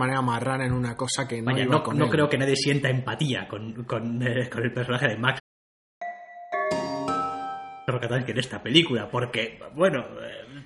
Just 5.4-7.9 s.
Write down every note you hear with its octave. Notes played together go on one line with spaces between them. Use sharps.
F5
G4 D#5 F5
C#3 A#5
A#4 G5